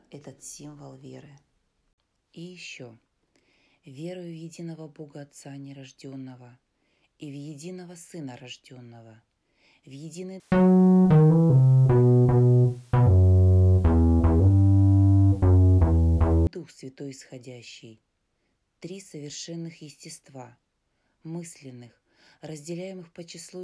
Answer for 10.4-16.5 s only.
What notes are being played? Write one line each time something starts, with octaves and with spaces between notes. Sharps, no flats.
F#3
D#3
E3
C3
B2
B2
B2
F#2
E2
E2
F#2
G2
F#2
E2
E2